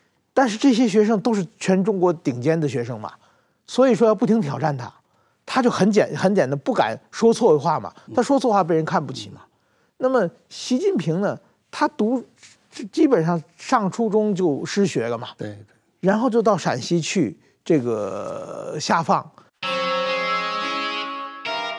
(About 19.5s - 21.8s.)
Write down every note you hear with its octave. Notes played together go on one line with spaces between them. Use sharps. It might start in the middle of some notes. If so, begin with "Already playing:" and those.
F2 F#3 C4 C5 C#5 E6
G#3
C#4 E4
G2 A#4 E5 F5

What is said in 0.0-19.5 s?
但是这些学生都是全中国顶尖的学生嘛，所以说要不停挑战他，他就很简很简单不敢说错话嘛，他说错话被人看不起嘛。那么习近平呢，他读基本上上初中就失学了嘛，对。然后就到陕西去这个下放，